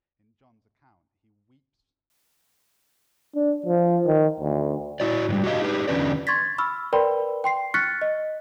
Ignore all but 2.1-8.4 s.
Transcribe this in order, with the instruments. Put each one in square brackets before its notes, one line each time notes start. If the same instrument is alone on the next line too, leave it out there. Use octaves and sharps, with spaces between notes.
[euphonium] D4
F3
D#3
D2
[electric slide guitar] E4 F#4 D5
G#2 E3 G3
F#4 G4 C5 D#5 F5
D#4 G4 B4
E2 D3 A3 C#4 B4 D5
[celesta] C6 C#6 G#6 A6 B6
B5 C#6 E6 F6
A#4 B4 D5 G5 B5 C6
G5 C6 C7
C#6 F6 F#6 A6 B6 C#7
D#5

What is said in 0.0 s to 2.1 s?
in John's account, he weeps